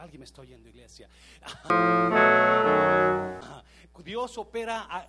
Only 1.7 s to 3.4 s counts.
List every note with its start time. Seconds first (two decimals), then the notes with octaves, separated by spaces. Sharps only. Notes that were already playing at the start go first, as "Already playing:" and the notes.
Already playing: A2 F3
2.11 B2 F#3 A3
2.62 F#2 D#3 F#3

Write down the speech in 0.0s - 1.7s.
Alguien me está oyendo, iglesia.